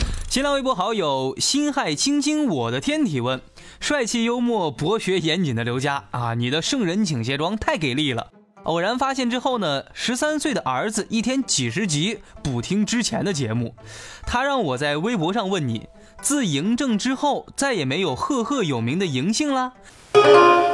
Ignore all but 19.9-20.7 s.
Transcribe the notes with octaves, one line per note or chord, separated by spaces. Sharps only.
G#4
D4
F4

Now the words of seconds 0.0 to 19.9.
新浪微博好友心害青青我的天提问：帅气幽默、博学严谨的刘佳啊，你的《圣人请卸妆》太给力了！偶然发现之后呢，十三岁的儿子一天几十集补听之前的节目，他让我在微博上问你。自嬴政之后，再也没有赫赫有名的嬴姓了。